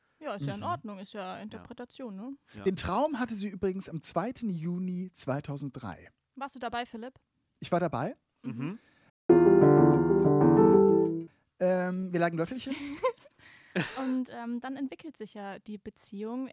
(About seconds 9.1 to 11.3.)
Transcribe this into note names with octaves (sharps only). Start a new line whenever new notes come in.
E2 F4
G3
D3
E2
E2
G3
D3
E2
G2 A4
G3
E3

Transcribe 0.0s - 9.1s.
Ja, ist ja in Mhm. Ordnung, ist ja Interpretation, ne? Ja. Den Traum hatte sie übrigens am 2. Juni 2003. Warst du dabei, Philipp? Ich war dabei. Mhm.